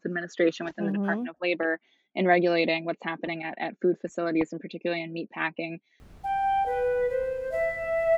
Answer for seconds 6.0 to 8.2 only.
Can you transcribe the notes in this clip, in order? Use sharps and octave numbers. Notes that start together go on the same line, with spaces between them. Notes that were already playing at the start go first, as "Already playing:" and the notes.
G5
B4
C5
E5